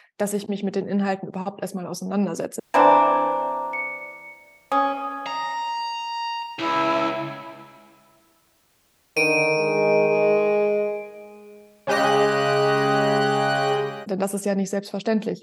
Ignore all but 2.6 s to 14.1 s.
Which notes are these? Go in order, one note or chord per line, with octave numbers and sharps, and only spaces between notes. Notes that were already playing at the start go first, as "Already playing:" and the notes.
E3 C4 D4 A#5
C#7
C#4 D#6
A#5
C#2 E4
D3 D#3 D7 D#7
G#3
G#3
C#3 G#3 G4 D#5 F#6